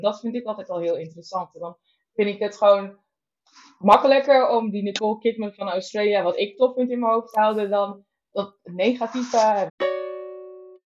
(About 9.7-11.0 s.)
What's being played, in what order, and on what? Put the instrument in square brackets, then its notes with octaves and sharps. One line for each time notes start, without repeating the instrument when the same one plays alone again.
[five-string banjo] F#4 C#5 D5